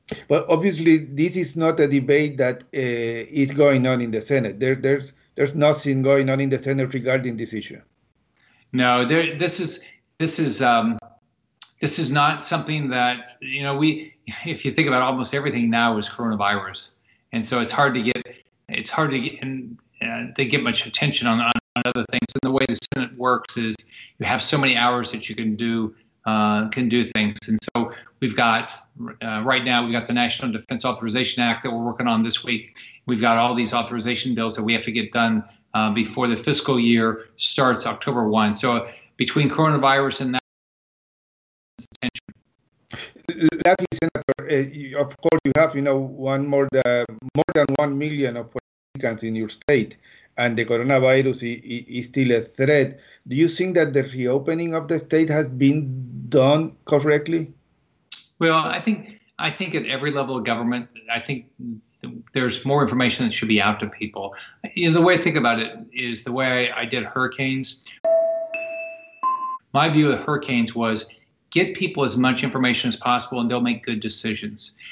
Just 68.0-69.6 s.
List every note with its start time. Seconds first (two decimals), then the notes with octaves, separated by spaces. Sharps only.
68.05 E5
68.54 E7
69.23 C6